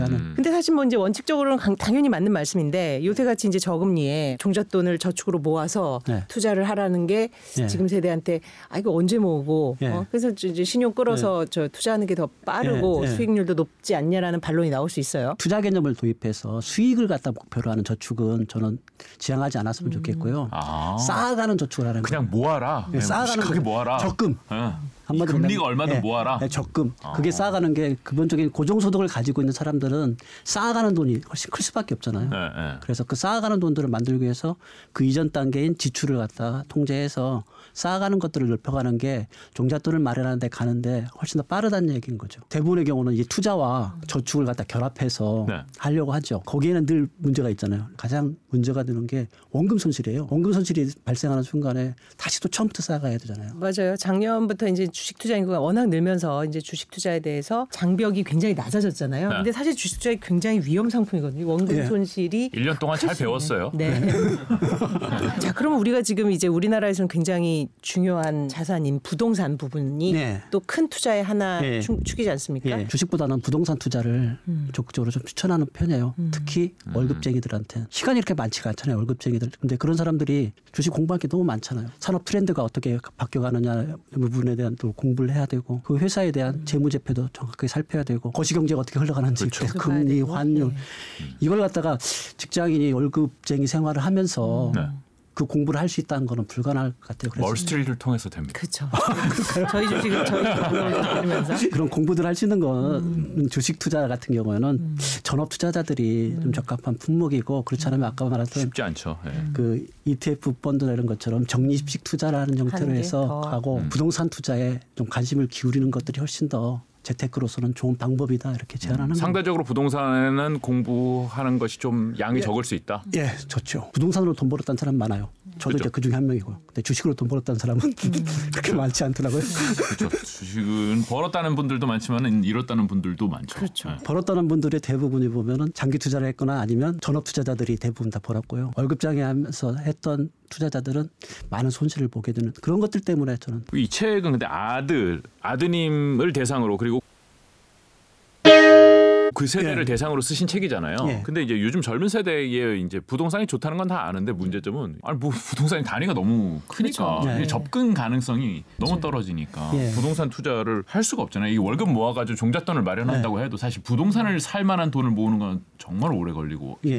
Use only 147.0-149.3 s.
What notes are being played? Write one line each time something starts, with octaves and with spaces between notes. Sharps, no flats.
D#4 G#4